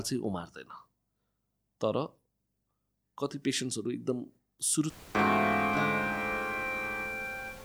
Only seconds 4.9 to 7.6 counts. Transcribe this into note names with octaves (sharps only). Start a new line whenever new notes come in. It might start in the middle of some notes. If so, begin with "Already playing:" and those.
E2 G#2 F3 A3 C#4 F#4 G5
D3 G#3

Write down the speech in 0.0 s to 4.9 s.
चाहिँ उमार्दैन। तर कति पेसेन्ट्सहरू एकदम सुरु